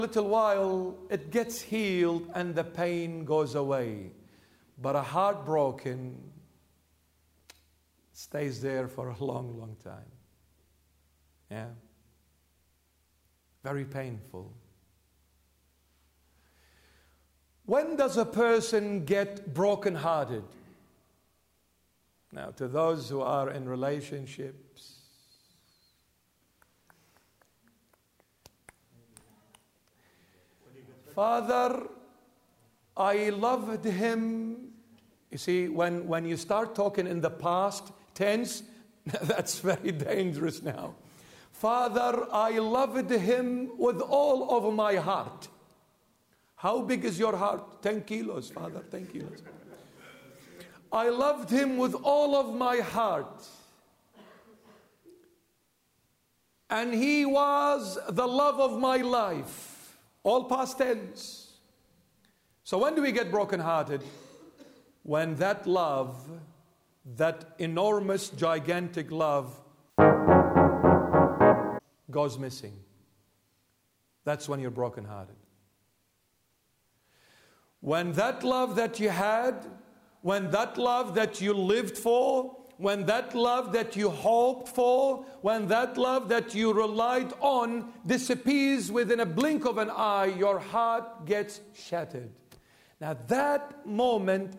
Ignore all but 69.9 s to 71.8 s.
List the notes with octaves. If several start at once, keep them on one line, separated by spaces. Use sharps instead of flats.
G#2 D#3 A#3 D#4 A#4
F2 D#3 F#3 C#4
F2 D#3 F#3 C#4
F2 D#3 F#3 C#4
F2 D#3 F#3 C#4
B2 G#3 D#4 G#4 C#5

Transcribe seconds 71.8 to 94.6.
goes missing. That's when you're brokenhearted. When that love that you had, when that love that you lived for, when that love that you hoped for, when that love that you relied on disappears within a blink of an eye, your heart gets shattered. Now, that moment